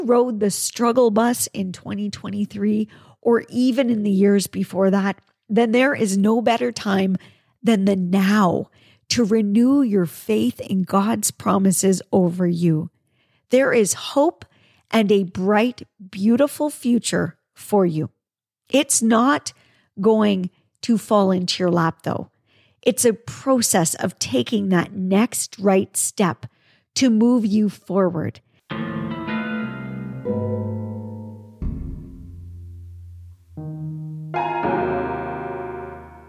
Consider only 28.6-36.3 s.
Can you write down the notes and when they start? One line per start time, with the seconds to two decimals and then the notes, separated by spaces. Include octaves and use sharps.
28.71 D#2 A2 F3
29.11 E4
29.28 A3 F4 B4 D#5 F5
29.62 C2
30.25 G#2 A3 F#4 B4
31.62 F2 F4
33.57 D#3
34.34 F4 F5 G#5 A#5
34.63 D#2 C3 F#3